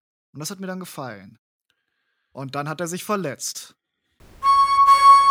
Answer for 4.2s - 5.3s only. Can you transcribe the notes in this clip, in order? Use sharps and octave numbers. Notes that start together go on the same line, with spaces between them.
C#6
C#6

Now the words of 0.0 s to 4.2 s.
Und das hat mir dann gefallen. Und dann hat er sich verletzt.